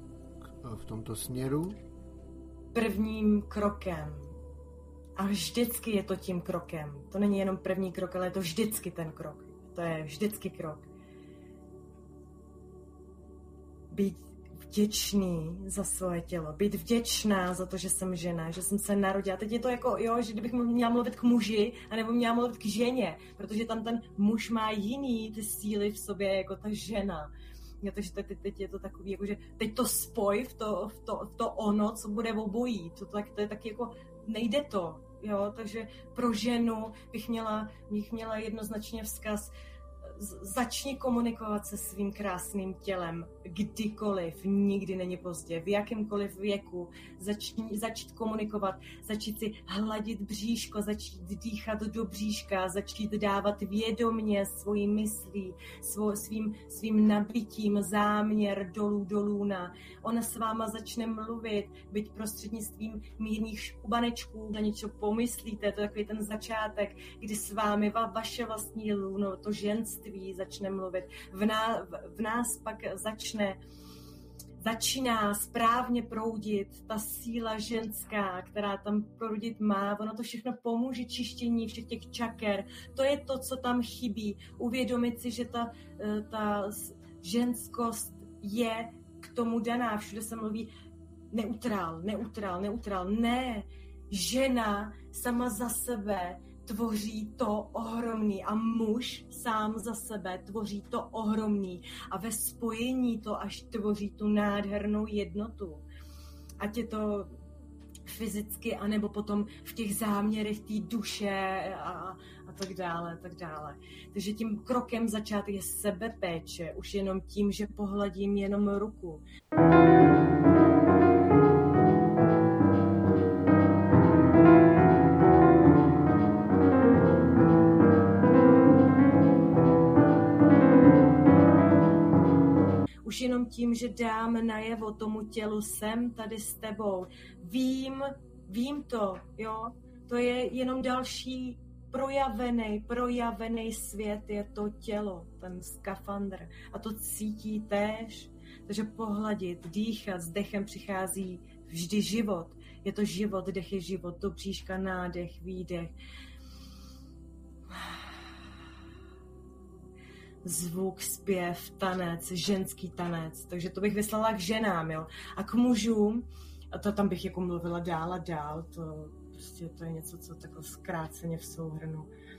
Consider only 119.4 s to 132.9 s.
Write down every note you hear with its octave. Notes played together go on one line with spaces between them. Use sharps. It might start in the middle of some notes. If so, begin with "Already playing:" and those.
D#4
E2 C#3 E3 E4
F4
F#4
F2 D3 F#4
F#2 D3 E4
D#4
E4
E4
F#2 D#3 F4
F4
F2 D3 G#4
G#2 E3 F#4
A2 E3 E4
G2 D#3
F#2 D#3
G2 E3 D#4
F2 C3 E3 D#4
D#4
A2 E3 E4
F4
E4
F2 C#3 E3 F#4
E2 C#3 E3 F#4
F4
F2 D3
G#2 D#3 D#4
F#2 D#3
C#4
C4
A#3
F2 C3 E3
A2 E3
G2 D#3 A#3
A2 E3 B3
C4
A#3
C4
G2 D3 C4
C4
C4
C#4
G#2 E3
E2 C3 E3
A2 E3 D4
G#2 E3 D4
C#4
C4
B3
F2 D3 C4
G2 E3 C#4
D4
D#4
E4
G#2 E3 D4
F#2 C#3 E3
G2 D#3 C#4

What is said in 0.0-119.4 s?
v tomto směru? Prvním krokem a vždycky je to tím krokem. To není jenom první krok, ale je to vždycky ten krok. To je vždycky krok. Být vděčný za svoje tělo, být vděčná za to, že jsem žena, že jsem se narodila. Teď je to jako, jo, že kdybych měla mluvit k muži, anebo měla mluvit k ženě, protože tam ten muž má jiný ty síly v sobě, jako ta žena. Ja, takže teď, teď je to takový, jako, že teď to spoj v to, v to, v to ono, co bude obojí. To, tak, to je taky jako, nejde to. Jo, takže pro ženu bych měla, bych měla jednoznačně vzkaz, začni komunikovat se svým krásným tělem kdykoliv, nikdy není pozdě, v jakémkoliv věku, začni, začít komunikovat, začít si hladit bříško, začít dýchat do bříška, začít dávat vědomně svojí myslí, svou, svým, svým nabitím záměr dolů dolů na. Ona s váma začne mluvit, byť prostřednictvím mírných škubanečků, na něco pomyslíte, to je takový ten začátek, kdy s vámi va, vaše vlastní luno, to ženství, ženství začne mluvit, v, ná, v nás pak začne začíná správně proudit ta síla ženská, která tam proudit má. Ono to všechno pomůže čištění všech těch čaker. To je to, co tam chybí. Uvědomit si, že ta, eh, ta ženskost je k tomu daná. Všude se mluví neutrál, neutrál, neutrál. Ne, žena sama za sebe tvoří to ohromný a muž sám za sebe tvoří to ohromný a ve spojení to až tvoří tu nádhernou jednotu. Ať je to fyzicky, anebo potom v těch záměrech té duše a, a tak dále, tak dále. Takže tím krokem začát je sebepéče, už jenom tím, že pohladím jenom ruku,